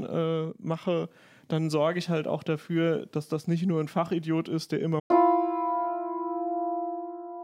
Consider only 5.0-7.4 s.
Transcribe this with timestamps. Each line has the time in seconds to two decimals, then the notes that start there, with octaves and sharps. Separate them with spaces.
5.10 E4 F4